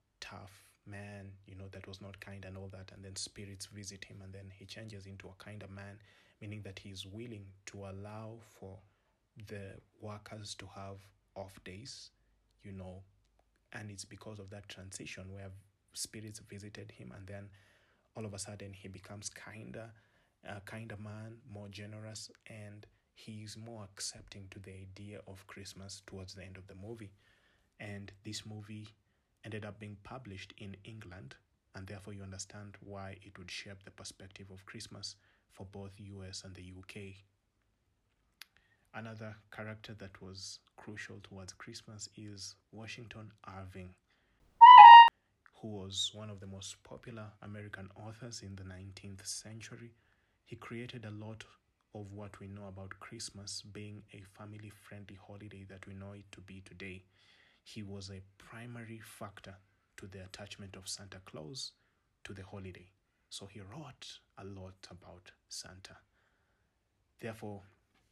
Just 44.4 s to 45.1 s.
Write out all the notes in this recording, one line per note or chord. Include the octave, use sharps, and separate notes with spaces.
A#5
B5
G#5
A#5